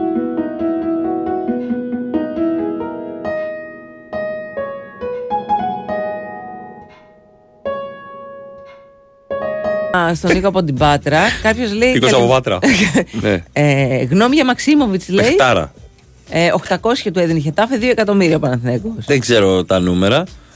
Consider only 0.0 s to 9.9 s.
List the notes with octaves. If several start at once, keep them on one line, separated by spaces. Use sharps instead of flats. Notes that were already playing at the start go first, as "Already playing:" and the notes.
Already playing: E4 F#4
B3
D#4
E4
E4
F#4
F#4
B3
B3
B3
D#4
E4
G#4
A#4
D#5
D#5
C#5
B4
G#5
G#5
F#5
D#5
C#5
C#5
D#5
D#5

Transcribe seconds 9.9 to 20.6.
στον Νίκο από την Πάτρα. Κάποιος λέει. Νίκος καλη- από Πάτρα. Ναι. ε, γνώμη για Μαξίμοβιτς λέει. Πεχτάρα. Ε, 800 του έδινε η Χετάφε, 2 εκατομμύρια ο Παναθηναίκος. Δεν ξέρω τα νούμερα.